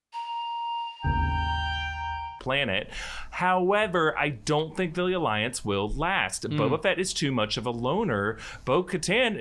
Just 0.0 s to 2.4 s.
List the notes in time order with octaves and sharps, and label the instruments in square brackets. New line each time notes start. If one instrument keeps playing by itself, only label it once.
[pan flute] A#5
[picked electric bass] G#1 D#2 C#3 [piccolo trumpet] G5